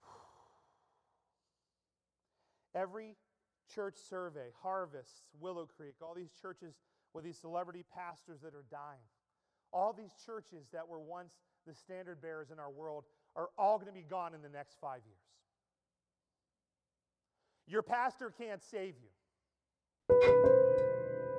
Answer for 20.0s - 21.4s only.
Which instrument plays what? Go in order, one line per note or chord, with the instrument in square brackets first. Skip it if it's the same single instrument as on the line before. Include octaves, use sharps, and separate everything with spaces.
[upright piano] B4
B4
C5